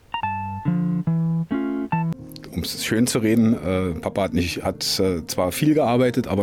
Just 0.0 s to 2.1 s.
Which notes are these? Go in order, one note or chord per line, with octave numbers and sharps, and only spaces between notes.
A#5
G2 A5
D3 F3
E3
A3 C#4 F4
E3 A5